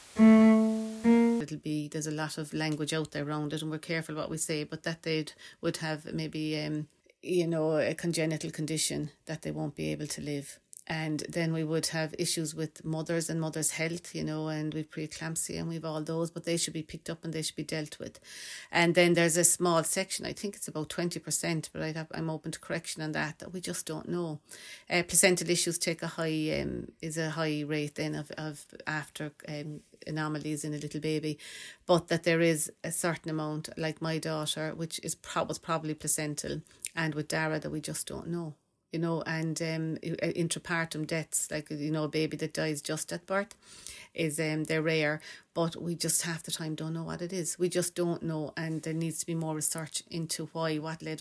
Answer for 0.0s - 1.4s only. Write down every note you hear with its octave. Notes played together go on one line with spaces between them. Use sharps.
A3
A#3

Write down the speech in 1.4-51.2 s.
It'll be there's a lot of language out there around it, and we're careful what we say, but that they would have maybe um you know, a congenital condition that they won't be able to live. and then we would have issues with mothers and mothers' health, you know, and we've preeclampsia and we've all those, but they should be picked up and they should be dealt with. And then there's a small section, I think it's about 20%, but i am open to correction on that, that we just don't know. Uh, placental issues take a high, um, is a high rate then of, of after um, anomalies in a little baby, but that there is a certain amount, like my daughter, which is pro- was probably placental, and with Dara that we just don't know you know, and um, intrapartum deaths, like you know, a baby that dies just at birth, is um, they're rare, but we just half the time don't know what it is. We just don't know, and there needs to be more research into why, what led